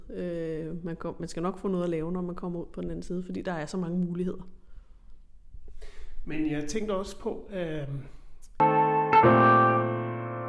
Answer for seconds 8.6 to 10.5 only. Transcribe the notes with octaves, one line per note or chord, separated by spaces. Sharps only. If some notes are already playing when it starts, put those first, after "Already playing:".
Already playing: D#3 A3 C4 A4
A4
A#2 A3 C4 G4